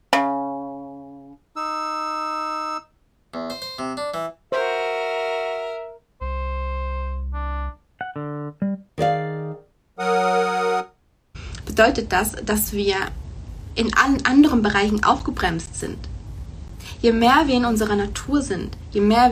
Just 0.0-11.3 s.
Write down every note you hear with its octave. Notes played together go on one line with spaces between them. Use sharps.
C#3
D#4 E6
E2
C5
C5
C3
D4
E3
F#4 A#4 C5 E5
C2 C5
D4
F#5
D3
G3
D#3 G#4 D5 F5
F#3 A#4 F#5 D#6